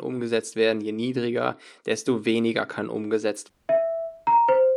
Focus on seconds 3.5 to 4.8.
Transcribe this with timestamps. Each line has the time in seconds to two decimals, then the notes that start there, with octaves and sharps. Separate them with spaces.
3.69 E5
4.27 A#5
4.48 C5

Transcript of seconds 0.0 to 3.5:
umgesetzt werden, je niedriger, desto weniger kann umgesetzt